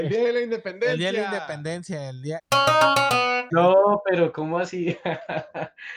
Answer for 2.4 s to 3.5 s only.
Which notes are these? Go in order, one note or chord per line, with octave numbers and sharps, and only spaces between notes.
C#4
D#4
C#4
C#4
B3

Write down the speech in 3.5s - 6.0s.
No, pero ¿cómo así?